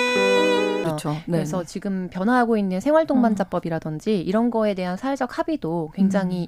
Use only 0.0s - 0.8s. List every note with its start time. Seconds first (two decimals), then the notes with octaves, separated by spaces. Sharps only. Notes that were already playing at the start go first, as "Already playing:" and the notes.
Already playing: B3 B4
0.15 G3
0.36 D#4
0.56 G#4